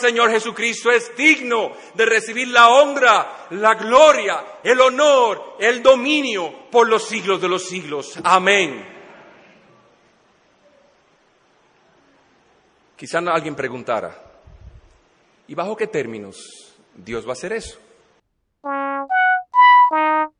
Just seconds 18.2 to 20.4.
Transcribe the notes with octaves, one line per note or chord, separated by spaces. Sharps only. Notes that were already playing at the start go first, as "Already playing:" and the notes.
C#4
F#5
B5
D#4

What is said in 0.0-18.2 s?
Señor Jesucristo es digno de recibir la honra, la gloria, el honor, el dominio por los siglos de los siglos. Amén. Quizá alguien preguntara, ¿Y bajo qué términos Dios va a hacer eso?